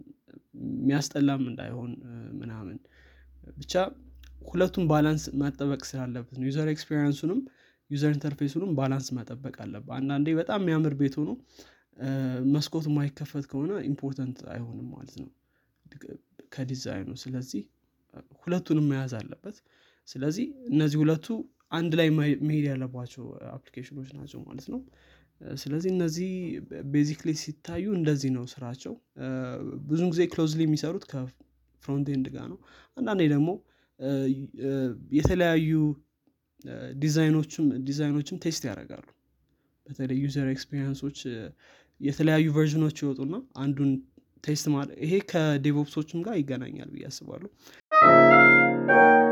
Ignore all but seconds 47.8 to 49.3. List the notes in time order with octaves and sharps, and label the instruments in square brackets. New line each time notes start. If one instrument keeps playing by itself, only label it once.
[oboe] D#5
[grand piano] C#3 F3 A#3 D#4 [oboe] E5
[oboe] F5
[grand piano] A#3 D#4 F#4 A#4 C#5 [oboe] G5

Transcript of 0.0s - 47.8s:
የሚያስጠላም እንዳይሆን ምናምን። ብቻ ሁለቱም balance መጠበቅ ስላለበት ነው። user experience ኡንም user interface ኡንም balance መጠበቅ አለበት። አንዳንዴ በጣም የሚያምር ቤት ሆኖ መስኮቱ ማይከፈት ከሆነ important አይሆንም ማለት ነው ከዲዛይኑ። ስለዚህ ሁለቱንም መያዝ አለበት። ስለዚህ እነዚህ ሁለቱ አንድ ላይ መሄድ ያለባቸው application ኦች ናቸው ማለት ነው። ስለዚህ እነዚህ basically ሲታዩ እንደዚህ ነው ስራቸው። ብዙ ጊዜ closely የሚሰሩት ከ front end ጋር ነው። አንዳንዴ ደግሞ የተለያዩ design ኦችም design ኦችም test ያደርጋሉ። በተለይ user experience ኦች የተለያዩ version ኦች ይወጡና አንዱን test ማድረግ ይሄ ከ DevOps ኦችም ጋር ይገናኛል ብዬ አስባለሁ።